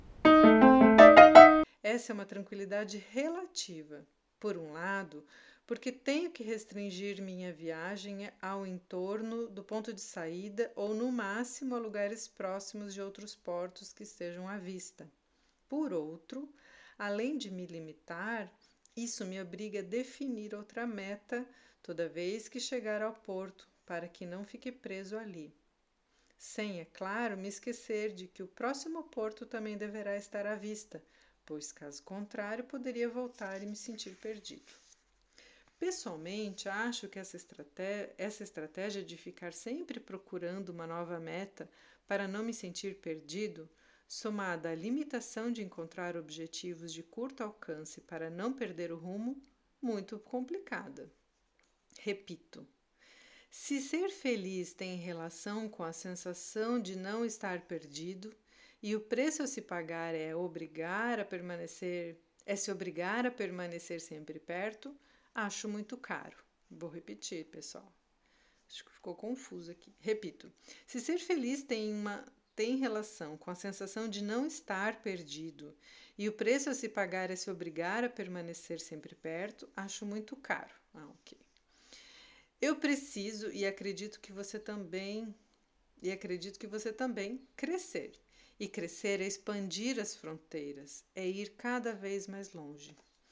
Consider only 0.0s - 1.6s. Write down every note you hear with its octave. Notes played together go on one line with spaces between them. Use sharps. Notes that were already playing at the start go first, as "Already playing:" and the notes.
D#4
A3
C4
A3
D#4 D5 E5
D#4 D#5 F5
D#4 E5 F#5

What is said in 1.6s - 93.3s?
essa é uma tranquilidade relativa. Por um lado, porque tenho que restringir minha viagem ao entorno do ponto de saída ou, no máximo, a lugares próximos de outros portos que estejam à vista. Por outro, além de me limitar, isso me obriga a definir outra meta toda vez que chegar ao porto, para que não fique preso ali. Sem, é claro, me esquecer de que o próximo porto também deverá estar à vista, pois, caso contrário, poderia voltar e me sentir perdido. Pessoalmente, acho que essa estratégia, essa estratégia de ficar sempre procurando uma nova meta para não me sentir perdido somada à limitação de encontrar objetivos de curto alcance para não perder o rumo, muito complicada. Repito, se ser feliz tem relação com a sensação de não estar perdido e o preço a se pagar é obrigar a permanecer, é se obrigar a permanecer sempre perto, acho muito caro. Vou repetir, pessoal. Acho que ficou confuso aqui. Repito. Se ser feliz tem uma tem relação com a sensação de não estar perdido e o preço a se pagar é se obrigar a permanecer sempre perto, acho muito caro. Ah, ok. Eu preciso e acredito que você também e acredito que você também crescer. E crescer é expandir as fronteiras, é ir cada vez mais longe.